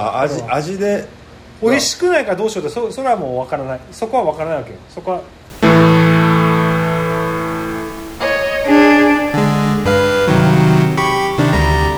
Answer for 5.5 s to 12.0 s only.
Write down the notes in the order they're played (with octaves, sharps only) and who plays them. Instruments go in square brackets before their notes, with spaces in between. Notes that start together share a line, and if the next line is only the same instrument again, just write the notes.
[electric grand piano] A2 E3 A3
[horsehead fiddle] C#5 D#5
[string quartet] D4 [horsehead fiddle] G#4
[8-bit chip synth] D3 G#3
G2 B4 F5
C3 D#3 F#3
G4 B5 C#6
C3 D#3 D4
D2 G3 A#5